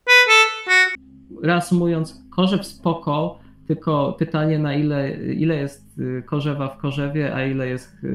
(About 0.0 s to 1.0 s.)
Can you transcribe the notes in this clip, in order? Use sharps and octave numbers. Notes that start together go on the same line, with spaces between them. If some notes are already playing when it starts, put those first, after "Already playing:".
B4
A4
F#4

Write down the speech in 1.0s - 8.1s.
reasumując, Korzew spoko, tylko pytanie na ile, ile jest korzewa w korzewie, a ile jest